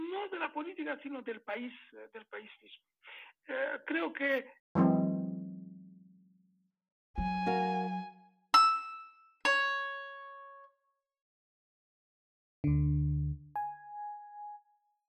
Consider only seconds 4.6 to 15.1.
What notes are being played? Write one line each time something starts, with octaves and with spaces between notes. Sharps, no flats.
E3 F#3 G#3 C4
F#3 G#5
F#4 A#4 F5
E6
C#5
D2 D3
G#5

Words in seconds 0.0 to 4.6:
no de la política, sino del país, eh, del país mismo. Eh, creo que